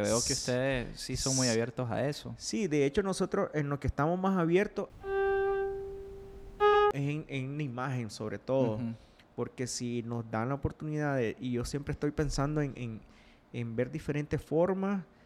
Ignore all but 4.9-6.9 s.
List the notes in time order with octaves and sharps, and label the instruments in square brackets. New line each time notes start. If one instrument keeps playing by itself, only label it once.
[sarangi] G4
G#4